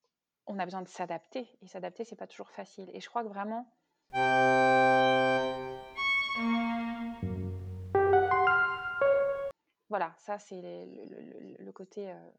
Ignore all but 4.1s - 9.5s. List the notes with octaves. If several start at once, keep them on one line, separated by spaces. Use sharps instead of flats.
C3 G5
C#6
A#3
F#2
G4
F#5
C6
F6
C#5